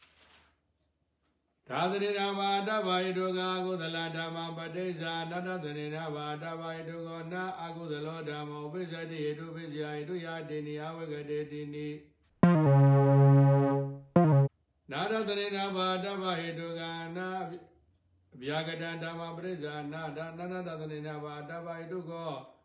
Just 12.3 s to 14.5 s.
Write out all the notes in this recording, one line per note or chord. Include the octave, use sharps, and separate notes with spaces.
F3
D#3
C#3
F3
D#3
C#3